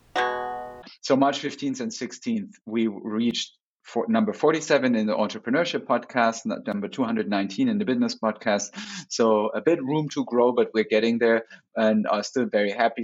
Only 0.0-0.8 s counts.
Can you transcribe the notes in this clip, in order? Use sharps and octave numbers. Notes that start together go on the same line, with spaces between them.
B2 G#3 F#4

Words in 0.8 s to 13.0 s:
So March 15th and 16th, we reached for number 47 in the entrepreneurship podcast, number 219 in the business podcast. So a bit room to grow, but we're getting there and are still very happy.